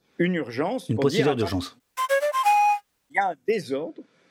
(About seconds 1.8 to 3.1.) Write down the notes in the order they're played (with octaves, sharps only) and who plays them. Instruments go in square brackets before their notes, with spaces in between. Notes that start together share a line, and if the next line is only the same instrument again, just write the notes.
[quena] C6
C#5
D5
C6
G#5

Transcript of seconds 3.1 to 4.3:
Il y a un désordre,